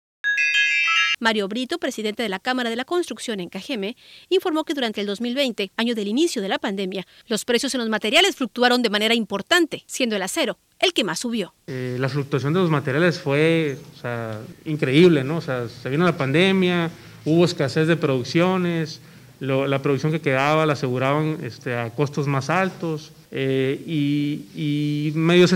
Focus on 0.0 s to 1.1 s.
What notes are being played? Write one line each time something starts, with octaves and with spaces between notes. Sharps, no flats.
G#6
B6 C7 D#7 E7
G#6 B6 E7 F7 G7
D7
E6 B6 E7
G#6 A#6 E7 F7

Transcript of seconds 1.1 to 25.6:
Mario Brito, presidente de la Cámara de la Construcción en Cajeme, informó que durante el 2020, año del inicio de la pandemia, los precios en los materiales fluctuaron de manera importante, siendo el acero el que más subió. Eh, la fluctuación de los materiales fue increíble, ¿no? O sea, se vino la pandemia, hubo escasez de producciones, la producción que quedaba la aseguraban este, a costos más altos eh, y, medio se